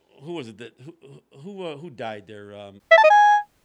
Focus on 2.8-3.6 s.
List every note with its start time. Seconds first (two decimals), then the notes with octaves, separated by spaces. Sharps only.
2.91 E5
2.98 A5
3.04 D#5
3.10 G#5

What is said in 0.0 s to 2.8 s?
who was it that who who, uh, who died there? Um,